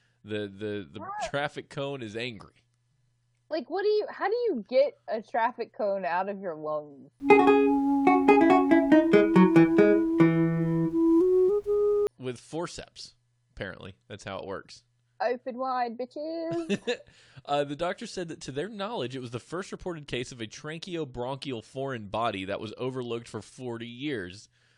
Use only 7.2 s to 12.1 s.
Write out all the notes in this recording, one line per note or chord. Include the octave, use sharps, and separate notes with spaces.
C#4
G#4
F#4
G#4
F#4
G#4
E4
F#4
E4
D#4 E4
G#3
F#3
E3
G#3
E3
E4
E4
F#4
G#4
G#4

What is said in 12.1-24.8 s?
with forceps. Apparently, that's how it works. Open wide, bitches. uh, the doctor said that to their knowledge, it was the first reported case of a tracheobronchial foreign body that was overlooked for 40 years.